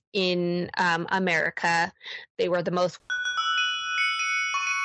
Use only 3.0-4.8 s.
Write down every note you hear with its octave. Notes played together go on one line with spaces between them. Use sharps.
F#6
F#6
E6
D#7
C#7
D#7
C#6
D#7